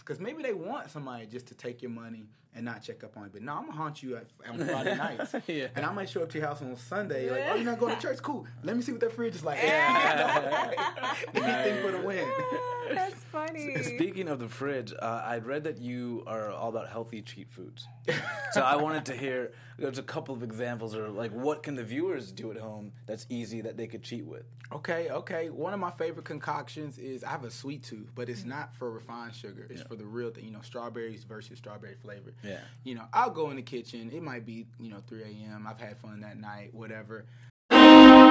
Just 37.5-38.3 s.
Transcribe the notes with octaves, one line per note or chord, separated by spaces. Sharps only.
C4 D#4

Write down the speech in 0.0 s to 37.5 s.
Because maybe they want somebody just to take your money and not check up on you. But no, I'm gonna haunt you at, on Friday nights, Yeah. and I might show up to your house on Sunday. Like, oh, you're not going to church? Cool. Let me see what that fridge is like. Anything for the win. That's funny. Speaking of the fridge, uh, I'd read that you are all about healthy cheat foods. so I wanted to hear there's a couple of examples, or like what can the viewers do at home that's easy that they could cheat with? Okay, okay. One of my favorite concoctions is I have a sweet tooth, but it's not for refined sugar. It's for the real thing. You know, strawberries versus strawberry flavor. Yeah. You know, I'll go in the kitchen. It might be you know 3 a.m. I've had fun that night. Whatever.